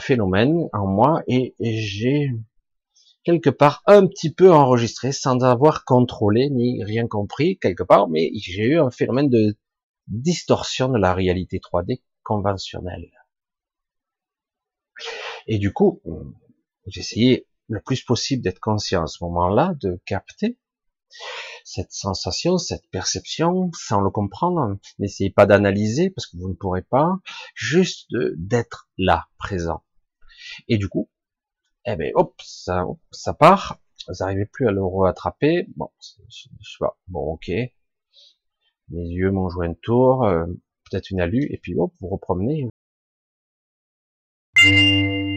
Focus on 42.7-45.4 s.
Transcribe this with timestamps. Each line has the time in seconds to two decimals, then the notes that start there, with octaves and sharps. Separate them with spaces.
44.56 G2 C7 F7